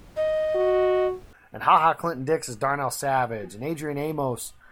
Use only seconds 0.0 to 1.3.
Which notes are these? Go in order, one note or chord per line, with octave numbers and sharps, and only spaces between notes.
D#5
F#4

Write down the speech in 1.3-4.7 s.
and Ha Ha Clinton Dix is Darnell Savage, and Adrian Amos